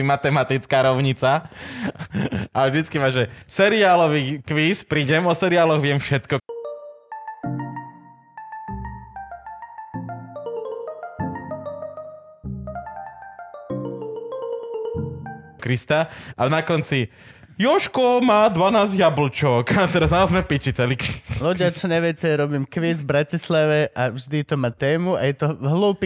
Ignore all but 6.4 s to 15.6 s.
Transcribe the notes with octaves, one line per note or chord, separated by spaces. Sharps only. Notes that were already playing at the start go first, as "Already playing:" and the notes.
A#4
D5
A5
A5
C3 F3 A#3 D4 F5
A#5
A#5
A5
A5
C2 A#2 G3 A5
A#5
G5
F5
A5
A#5
A5
A#2 F3 C4 A5
F5
D5
A#4
A4
C5
A#4
D#5
F5
G2 D3 F3 A3 C4 A5
A#5
D#5
D5
D#5
D#5
D2 C3 G3
D#5
F5
A5
G5
A5
G5
F5
D5
C3 G3 D4 F4 C5
A#4
A4
A#4
C5
A#4
A#4
A#4
A4
A#4
F2 C3 D#3 A3
G5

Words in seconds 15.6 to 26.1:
Krista. A na konci, Joško má 12 jablčok. A teraz nás sme piči celý. Ľudia, čo neviete, robím kvíz v Bratislave a vždy to má tému a je to hlúpy